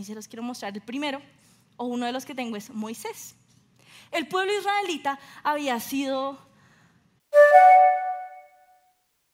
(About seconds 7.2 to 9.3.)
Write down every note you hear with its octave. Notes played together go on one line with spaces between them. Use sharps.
D5
F#5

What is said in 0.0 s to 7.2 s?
Y se los quiero mostrar. El primero, o uno de los que tengo, es Moisés. El pueblo israelita había sido